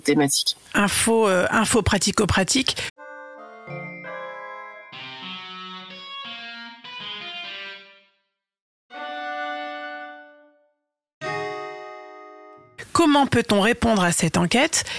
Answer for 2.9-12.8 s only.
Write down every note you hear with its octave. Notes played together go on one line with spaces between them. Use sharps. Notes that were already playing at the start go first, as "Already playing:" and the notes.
D4 C5
A3 D#5 F5
D3 F3 C7 D7
G#3 E4 C5 D5 E5 F#6 G#6
C3
F#3
C#5
A#3
B4
G#3
F4
G3
D4 F#5
D#4 F#4 G#4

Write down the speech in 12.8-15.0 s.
Comment peut-on répondre à cette enquête?